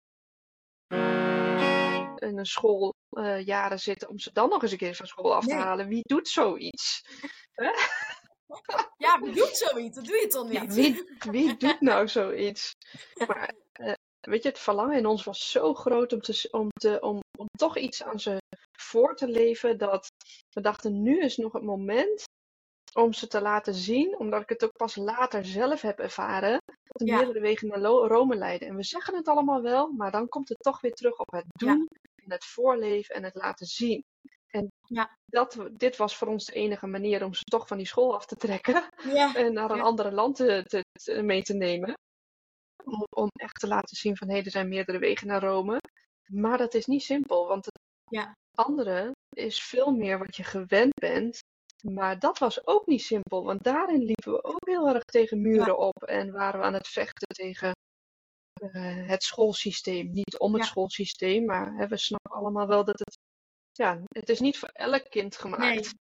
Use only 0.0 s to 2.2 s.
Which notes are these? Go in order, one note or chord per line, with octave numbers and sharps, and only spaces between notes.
D#3 F#3 A#3
C#4 A#4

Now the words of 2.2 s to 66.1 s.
in een schooljaren zitten, om ze dan nog eens een keer van school af te Nee. halen. Wie doet zoiets? ja, wie doet zoiets? Dat doe je toch Ja, niet? wie, wie doet nou zoiets? Maar eh, weet je, het verlangen in ons was zo groot om, te, om, te, om, om toch iets aan ze voor te leven, dat we dachten, nu is nog het moment om ze te laten zien, omdat ik het ook pas later zelf heb ervaren, dat er Ja. meerdere wegen naar Rome leiden. En we zeggen het allemaal wel, maar dan komt het toch weer terug op het Ja. doen, en het voorleven en het laten zien. En Ja. dat, dit was voor ons de enige manier om ze toch van die school af te trekken en naar een Ja. andere land te, te- te- mee te nemen. Om, om echt te laten zien van hé, er zijn meerdere wegen naar Rome. Maar dat is niet simpel, want het andere is veel meer wat je gewend bent. Maar dat was ook niet simpel, want daarin liepen we ook heel erg tegen muren op en waren we aan het vechten tegen eh, het schoolsysteem. Niet om het Ja. schoolsysteem, maar hè, we snappen allemaal wel dat het, ja, het is niet voor elk kind gemaakt.